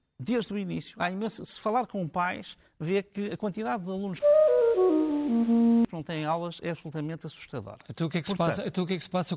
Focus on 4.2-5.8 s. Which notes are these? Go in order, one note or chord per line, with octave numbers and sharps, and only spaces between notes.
D5
D#5
B4
A#4
F#4
D#4
D4
A#3
A#3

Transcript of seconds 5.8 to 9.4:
que não têm aulas é absolutamente assustadora. Então o que é que, Portanto, se, passa, então, o que, é que se passa